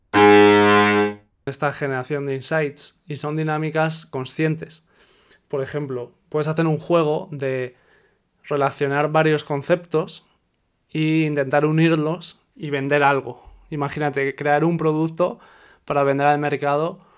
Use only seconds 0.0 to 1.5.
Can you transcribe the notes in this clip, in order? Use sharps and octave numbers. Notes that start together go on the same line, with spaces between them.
G#2